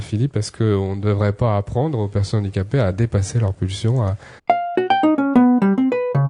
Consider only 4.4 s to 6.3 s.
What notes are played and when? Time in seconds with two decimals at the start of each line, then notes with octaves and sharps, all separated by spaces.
4.50 F5
4.77 F#4
4.90 G5
5.03 D#4
5.18 C#4
5.36 B3
5.62 G3
5.78 C4
5.92 B4
6.15 C#3